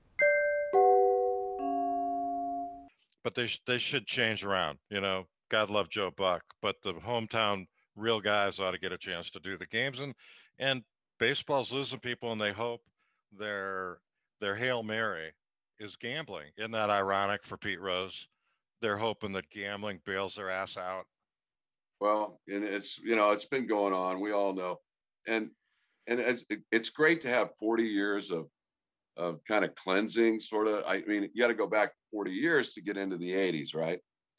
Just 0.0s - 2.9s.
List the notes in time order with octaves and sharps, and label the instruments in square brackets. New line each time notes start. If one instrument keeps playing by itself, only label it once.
[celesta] D5 G6 C7
[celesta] G4 F#5 [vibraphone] B4
[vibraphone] C#4 F5